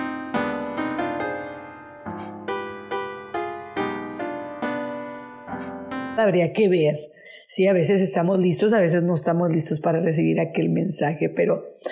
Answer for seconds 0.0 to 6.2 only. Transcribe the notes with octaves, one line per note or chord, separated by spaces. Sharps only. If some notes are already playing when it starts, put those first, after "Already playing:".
Already playing: C4 D#4
D#2 D3 G#3 B3 D4
C4 D#4
D4 F4
G#4 C5
G#1 G#2 F3
G4 B4
G4 B4
F4 G#4
B1 B2 G#3 B3 D#4 G4
D4 F4
B3 D4
F2 C3 G3 B3
C4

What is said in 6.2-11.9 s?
Habría que ver Sí, a veces estamos listos, a veces no estamos listos para recibir aquel mensaje, pero